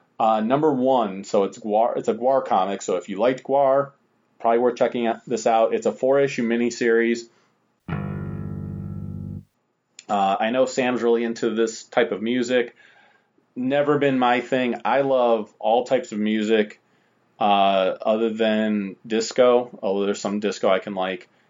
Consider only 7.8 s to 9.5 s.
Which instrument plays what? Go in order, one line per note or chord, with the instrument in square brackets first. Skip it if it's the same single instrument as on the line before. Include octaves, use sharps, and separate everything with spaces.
[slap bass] G1 E2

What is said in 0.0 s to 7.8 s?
Uh, number one, so it's Gwar, It's a Gwar comic. So if you liked Gwar, probably worth checking this out. It's a four issue miniseries.